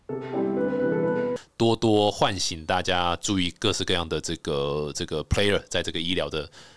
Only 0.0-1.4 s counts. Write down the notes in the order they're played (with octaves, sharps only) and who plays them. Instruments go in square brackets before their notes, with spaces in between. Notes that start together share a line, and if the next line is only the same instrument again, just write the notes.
[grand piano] C3 [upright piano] A4
[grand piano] G3 C4 E4 G4
[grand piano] D2 [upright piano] B4
[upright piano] B4
[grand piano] C3 E3 G3 [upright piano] B4
[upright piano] A4
[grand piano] B2 [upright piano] B4